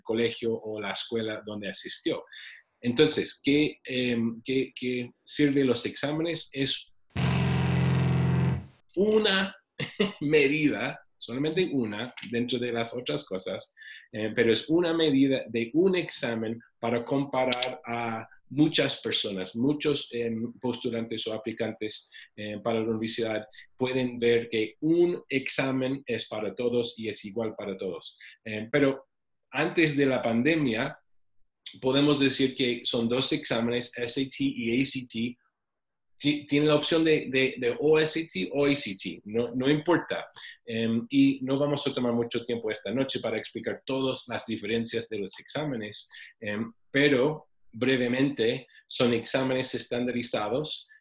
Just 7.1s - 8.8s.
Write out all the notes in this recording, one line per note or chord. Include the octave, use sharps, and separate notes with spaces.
C2 F2